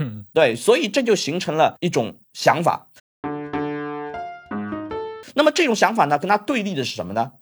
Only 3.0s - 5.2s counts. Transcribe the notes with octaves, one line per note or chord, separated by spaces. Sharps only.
D3
D3
F5
G#2
D#4
A4